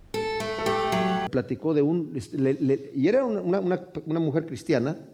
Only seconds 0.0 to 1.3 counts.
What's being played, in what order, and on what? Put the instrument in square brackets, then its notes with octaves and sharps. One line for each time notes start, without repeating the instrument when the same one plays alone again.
[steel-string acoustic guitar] A4
A3
[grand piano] A4
[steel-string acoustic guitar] A3 [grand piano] G4
[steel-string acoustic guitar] F#3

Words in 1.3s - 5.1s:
platicó de un, y era una, una, mujer cristiana,